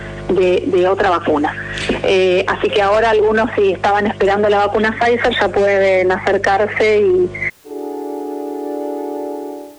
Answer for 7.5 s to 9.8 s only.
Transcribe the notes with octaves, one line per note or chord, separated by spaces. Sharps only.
D4 E4 F#4 G#4 A4 D5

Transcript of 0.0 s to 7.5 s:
de, otra vacuna. Eh, así que ahora algunos si estaban esperando la vacuna Pfizer ya pueden acercarse y